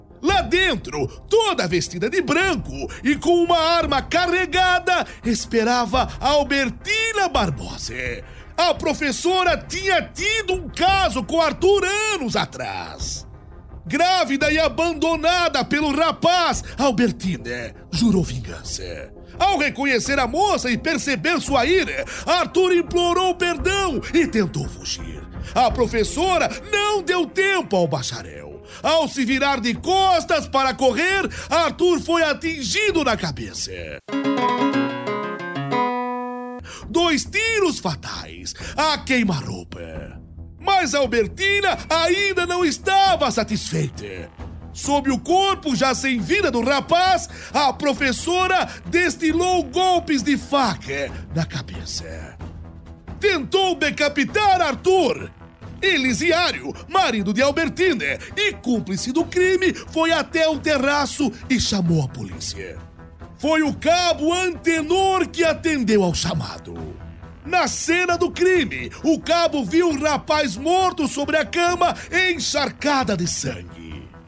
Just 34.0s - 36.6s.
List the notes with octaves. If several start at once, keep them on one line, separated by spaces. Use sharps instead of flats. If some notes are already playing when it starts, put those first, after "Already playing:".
G#3 C#4
G#3 C#4
B3
G#3
B3
G#3 C#4
B2 C#4
B2
G#3
F3
F3
C#3
G#3 B3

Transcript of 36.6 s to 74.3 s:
Dois tiros fatais a queima-roupa. Mas Albertina ainda não estava satisfeita. Sob o corpo já sem vida do rapaz, a professora destilou golpes de faca na cabeça. Tentou decapitar Arthur. Elisiário, marido de Albertine e cúmplice do crime, foi até o terraço e chamou a polícia. Foi o cabo Antenor que atendeu ao chamado. Na cena do crime, o cabo viu o rapaz morto sobre a cama encharcada de sangue.